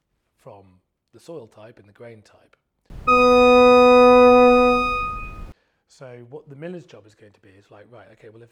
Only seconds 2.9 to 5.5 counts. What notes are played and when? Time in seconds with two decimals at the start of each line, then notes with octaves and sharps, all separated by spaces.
3.08 B3 D#6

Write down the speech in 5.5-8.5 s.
So what the miller's job is going to be is like, right, okay, well if